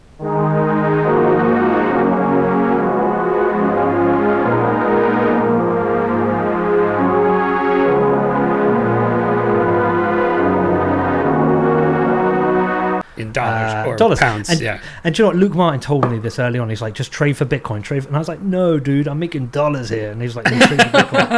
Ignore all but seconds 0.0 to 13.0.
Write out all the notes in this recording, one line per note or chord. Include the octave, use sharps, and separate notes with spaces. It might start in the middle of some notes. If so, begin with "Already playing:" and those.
D#3 G#3 D#4
G#2 F3 A#3 D#4 F#4
C#3 F#3 A#3 C#4
F3 G#3 B3 F#4
G#2 F3 G#3 C#4 F4
A#2 G#3 B3 D#4 A#4
G#2 F3 A#3
G#2 F3 G#3
F#3 C#4 G#4 C#5
C#3 F3 G#3 B3
A#2 F3 G#3 B3
G#2 F3 B3 F4 B4
F#2 C#3 F3 B3 D#4
F2 D#3 A#3 C#4 F#4
F#3 B3 D#4 F#4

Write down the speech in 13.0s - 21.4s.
in dollars Uh, or dollars. pounds. And- yeah. And do you know what? Luke Martin told me this early on. He's like, just trade for Bitcoin, trade. For, and I was like, no, dude, I'm making dollars here. And he's like, "No, trade for Bitcoin.